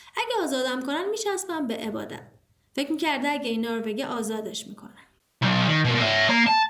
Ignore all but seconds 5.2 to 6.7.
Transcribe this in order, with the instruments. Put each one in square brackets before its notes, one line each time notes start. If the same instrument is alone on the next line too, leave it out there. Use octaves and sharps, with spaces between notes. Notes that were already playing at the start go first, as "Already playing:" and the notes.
[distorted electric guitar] B1
D#3
B2 A#3
C#5 E5
A#3 A#5
A5